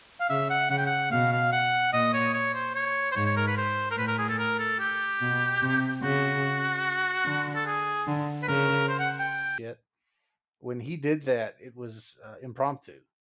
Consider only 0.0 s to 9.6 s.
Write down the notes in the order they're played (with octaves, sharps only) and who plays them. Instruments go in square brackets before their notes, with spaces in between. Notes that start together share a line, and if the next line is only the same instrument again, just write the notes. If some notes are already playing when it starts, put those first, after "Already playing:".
[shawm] F5
[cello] C#3 [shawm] E5
[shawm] F#5
[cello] C#3 [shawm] F#5
[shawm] G5
F#5
[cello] B2 [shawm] F5
[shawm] F5
F#5
[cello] A#2 [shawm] D#5
[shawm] C#5
C#5
C5
C#5
C5
[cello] G#2 [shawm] C#5
[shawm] C#5
A#4
B4
C5
A#4
[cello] A2 [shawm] B4
[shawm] A#4
G#4
A4
A#4
A4
G4
[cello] B2
C3
[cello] C#3 [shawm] F#4
[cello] D3
[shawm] A4
G#4
[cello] D3
[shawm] B4
[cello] C#3 [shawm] A#4
[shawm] C5
F#5
G5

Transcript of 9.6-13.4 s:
yet. When he did that, it was uh, impromptu.